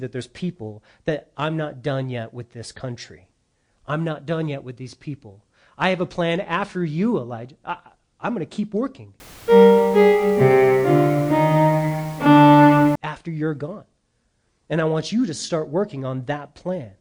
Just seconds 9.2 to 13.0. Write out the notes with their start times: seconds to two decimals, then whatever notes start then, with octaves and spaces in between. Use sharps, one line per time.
9.48 G3 A#4
9.94 G3 G#4
10.39 C3 G4
10.84 D3 F4
11.29 D#3 D#4
12.21 D3 D4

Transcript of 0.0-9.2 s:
that there's people that I'm not done yet with this country. I'm not done yet with these people. I have a plan after you, Elijah. I, I'm going to keep working